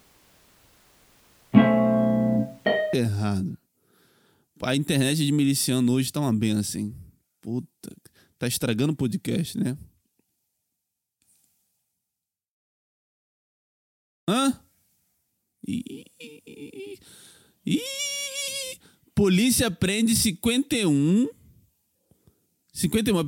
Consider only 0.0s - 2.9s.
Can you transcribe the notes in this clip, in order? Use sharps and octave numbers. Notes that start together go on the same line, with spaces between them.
B1 A3 C#4 C5 E5
D#5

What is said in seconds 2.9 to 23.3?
errado. A internet de miliciano hoje tá uma benção, hein? Puta. Tá estragando o podcast, né? Hã? Ih, ih, polícia prende 51 51